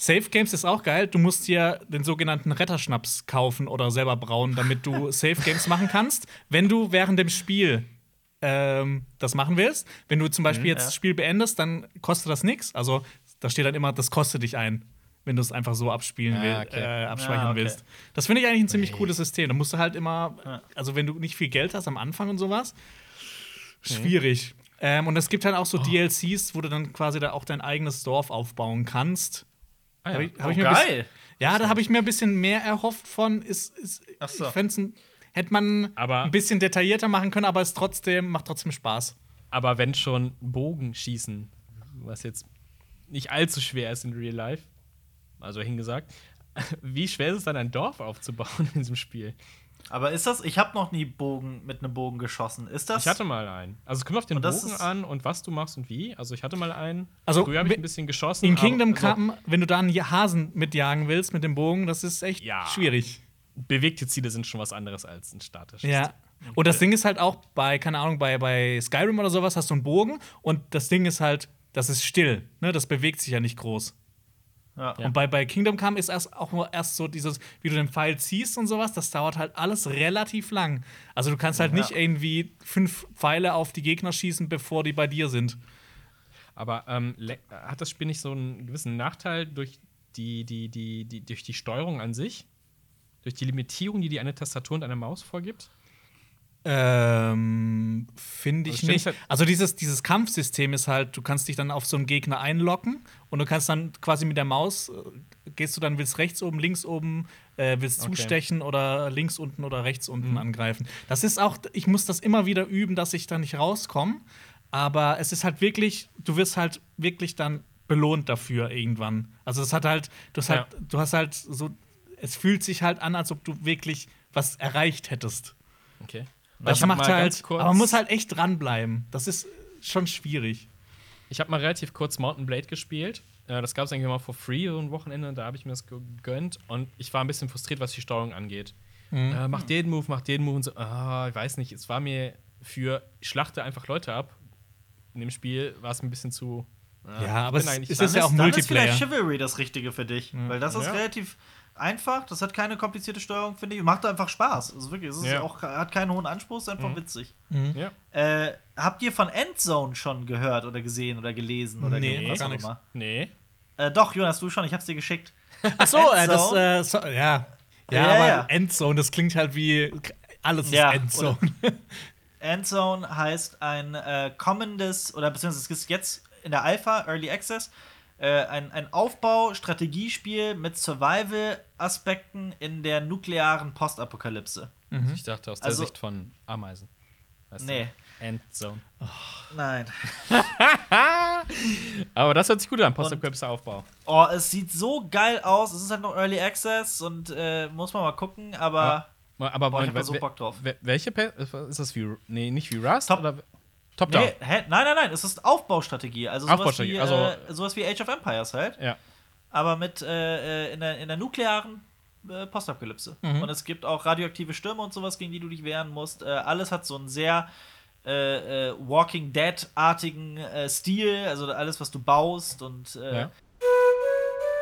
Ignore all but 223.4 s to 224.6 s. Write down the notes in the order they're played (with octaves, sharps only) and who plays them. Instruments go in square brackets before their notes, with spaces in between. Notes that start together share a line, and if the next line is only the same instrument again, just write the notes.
[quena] B4
C#5
D5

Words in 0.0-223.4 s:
Safe Games ist auch geil. Du musst dir den sogenannten Retterschnaps kaufen oder selber brauen, damit du Safe Games machen kannst. Wenn du während dem Spiel ähm, das machen willst, wenn du zum Beispiel jetzt ja. das Spiel beendest, dann kostet das nichts. Also da steht dann immer, das kostet dich ein, wenn du es einfach so abspielen Ah, will, okay. äh, abspeichern Ah, okay. willst. Das finde ich eigentlich ein ziemlich cooles System. Da musst du halt immer, also wenn du nicht viel Geld hast am Anfang und sowas, schwierig. Ähm, und es gibt halt auch Oh. so DLCs, wo du dann quasi da auch dein eigenes Dorf aufbauen kannst. Ah, Hab ja. ich, hab Oh, ich geil. ja, da habe ich mir ein bisschen mehr erhofft von. Ist, ist, Ach so. Ich fänd's ein, hätte man Aber- ein bisschen detaillierter machen können, aber es trotzdem macht trotzdem Spaß. Aber wenn schon Bogenschießen, was jetzt nicht allzu schwer ist in Real Life, also hingesagt, wie schwer ist es dann, ein Dorf aufzubauen in diesem Spiel? Aber ist das, ich habe noch nie Bogen mit einem Bogen geschossen. Ist das? Ich hatte mal einen. Also es kommt auf den Bogen an und was du machst und wie. Also ich hatte mal einen. Also, Früher habe ich ein bisschen geschossen. In Kingdom aber, also, Come, wenn du da einen Hasen mitjagen willst mit dem Bogen, das ist echt Ja. schwierig. bewegte Ziele sind schon was anderes als ein statisches. Ja. Und das Ding ist halt auch bei, keine Ahnung, bei, bei Skyrim oder sowas hast du einen Bogen und das Ding ist halt, das ist still. Ne? Das bewegt sich ja nicht groß. Ja. Und bei, bei Kingdom Come ist erst auch nur erst so dieses, wie du den Pfeil ziehst und sowas, das dauert halt alles relativ lang. Also du kannst halt Ja. nicht irgendwie fünf Pfeile auf die Gegner schießen, bevor die bei dir sind. Aber ähm, hat das Spiel nicht so einen gewissen Nachteil durch die, die, die, die, durch die Steuerung an sich? Durch die Limitierung, die dir eine Tastatur und eine Maus vorgibt? Ähm, finde ich Also nicht. stimmt halt- Also dieses, dieses Kampfsystem ist halt, du kannst dich dann auf so einen Gegner einloggen und du kannst dann quasi mit der Maus, äh, gehst du dann, willst rechts oben, links oben, äh, willst Okay. zustechen oder links unten oder rechts unten angreifen. Das ist auch, ich muss das immer wieder üben, dass ich da nicht rauskomme. Aber es ist halt wirklich, du wirst halt wirklich dann belohnt dafür irgendwann. Also es hat halt, du hast halt, Ja. du hast halt so, es fühlt sich halt an, als ob du wirklich was erreicht hättest. Okay. Das Ich hab macht halt, kurz- aber man muss halt echt dranbleiben. Das ist schon schwierig. Ich habe mal relativ kurz Mountain Blade gespielt. Äh, das gab es irgendwie mal for free, so ein Wochenende. Da habe ich mir das gegönnt. Und ich war ein bisschen frustriert, was die Steuerung angeht. Äh, macht den Move, macht den Move und so. Ah, ich weiß nicht. Es war mir für ich schlachte einfach Leute ab. In dem Spiel war es ein bisschen zu. äh, Ja, aber es- eigentlich es ist ja auch dann ist Multiplayer. vielleicht Chivalry das Richtige für dich. Weil das ist Ja. relativ einfach, das hat keine komplizierte Steuerung, finde ich. Macht einfach Spaß. Also wirklich, es ist Ja. auch, hat keinen hohen Anspruch, ist einfach witzig. Ja. Äh, habt ihr von Endzone schon gehört oder gesehen oder gelesen oder Nee, was gar auch immer? Nee. Äh, doch, Jonas, du schon, ich hab's dir geschickt. Ach so, äh, das, Endzone? äh, so, ja. Ja, Ja, aber ja. Endzone, das klingt halt wie alles ist Ja, Endzone. Endzone heißt ein äh, kommendes, oder beziehungsweise es ist jetzt in der Alpha, Early Access, äh, ein, ein Aufbau-Strategiespiel mit Survival-Aspekten in der nuklearen Postapokalypse. Ich dachte aus der Also- Sicht von Ameisen. Weißt Nee. Du? Endzone. Nein. Aber das hört sich gut an, Postapokalypse Aufbau. Oh, es sieht so geil aus. Es ist halt noch Early Access und äh, muss man mal gucken, aber Aber Boah, ich hab da so Bock drauf. wel- Welche Pe ist das wie nee, nicht wie Rust Top- oder Top-Down? nee, hä? nein, nein, nein, es ist Aufbaustrategie. Also sowas, Aufbaustrategie, wie, also- äh, sowas wie Age of Empires halt. Ja. aber mit äh, äh, in, der, in der nuklearen äh, Postapokalypse. Mhm. Und es gibt auch radioaktive Stürme und sowas, gegen die du dich wehren musst. Äh, alles hat so einen sehr äh, äh, Walking Dead-artigen äh, Stil, also alles, was du baust und äh, ja.